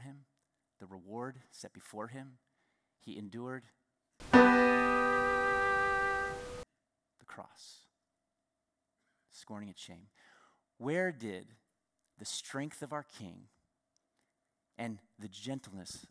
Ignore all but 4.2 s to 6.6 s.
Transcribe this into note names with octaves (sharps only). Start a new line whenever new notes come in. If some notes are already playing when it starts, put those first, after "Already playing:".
B3 G4 B4 D#5 A5